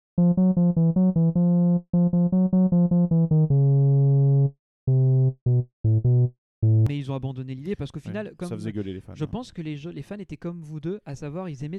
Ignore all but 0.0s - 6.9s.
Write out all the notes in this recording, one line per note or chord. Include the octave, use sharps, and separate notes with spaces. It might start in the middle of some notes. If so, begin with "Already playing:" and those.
F3
F#3
F3
E3
F#3
E3
F3
F3
F3
F#3
F#3
F3
F3
E3
D#3
C#3
C3
B2
A2
B2
A2